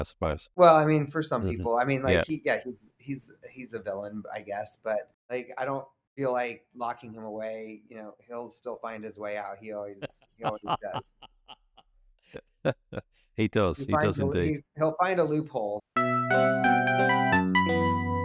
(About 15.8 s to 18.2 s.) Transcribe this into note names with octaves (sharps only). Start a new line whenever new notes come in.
B2 E5
G3 C4 F#5
B2 G5
G5
G3 C4
B5
F#2 A5
B5
E3 B3